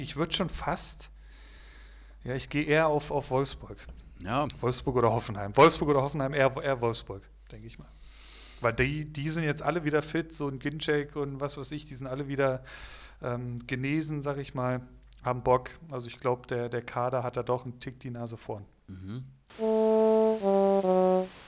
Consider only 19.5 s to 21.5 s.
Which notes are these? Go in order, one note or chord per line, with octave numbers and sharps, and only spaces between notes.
A3
G3
F#3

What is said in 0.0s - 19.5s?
Ich würde schon fast, ja, ich gehe eher auf, auf Wolfsburg. Ja. Wolfsburg oder Hoffenheim. Wolfsburg oder Hoffenheim, eher, eher Wolfsburg, denke ich mal. Weil die, die sind jetzt alle wieder fit, so ein Ginczek und was weiß ich, die sind alle wieder ähm, genesen, sag ich mal, haben Bock. Also ich glaube, der, der Kader hat da doch einen Tick die Nase vorn. Mhm.